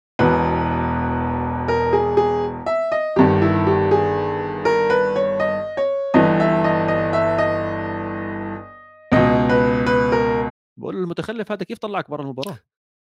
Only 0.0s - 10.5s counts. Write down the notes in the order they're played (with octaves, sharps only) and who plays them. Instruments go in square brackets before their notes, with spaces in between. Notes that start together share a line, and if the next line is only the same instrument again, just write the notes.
[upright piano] E1 E2 B2 B4
A#4
G#4
G#4
E5
D#5
G1 G2 D#3 G4
E4
G4
G#4
A#4
B4
C#5
D#5
C#5
G1 G2 E3 D#5
E5
D#5
D#5
E5
D#5
C#2 B2 D#5
B4
B4
A#4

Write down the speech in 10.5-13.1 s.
بقول له المتخلف هذا كيف طلعك برا المباراة؟